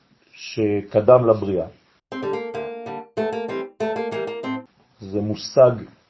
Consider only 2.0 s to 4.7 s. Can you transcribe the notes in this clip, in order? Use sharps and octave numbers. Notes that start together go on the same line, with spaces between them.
C4
D3 G3
A#3
D2 A#3
D3 G3
E2 A3
A#3
E3 G3 C4
E2 A3
A#3
E3 G3 A#3
A#3
A2 C4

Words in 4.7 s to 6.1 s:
זה מושג